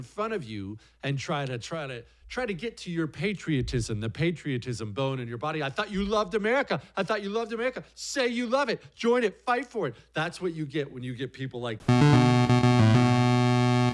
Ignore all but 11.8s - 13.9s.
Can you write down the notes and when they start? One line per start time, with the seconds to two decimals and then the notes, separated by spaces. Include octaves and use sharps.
11.89 B2
12.01 D3
12.12 B2
12.49 B2
12.63 B2
12.79 A2
12.95 B2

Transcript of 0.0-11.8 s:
front of you and try to try to try to get to your patriotism the patriotism bone in your body. I thought you loved america. I thought you loved america. Say you love it. Join it. Fight for it. That's what you get when you get people like